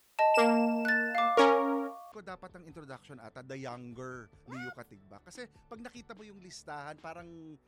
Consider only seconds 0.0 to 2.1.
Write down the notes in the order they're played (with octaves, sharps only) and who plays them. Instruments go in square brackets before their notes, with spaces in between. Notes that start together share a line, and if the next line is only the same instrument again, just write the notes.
[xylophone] D#5 A5
[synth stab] A#3 E7
[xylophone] F#6 A6
F5 D6
[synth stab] C#4 A#4 [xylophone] C#6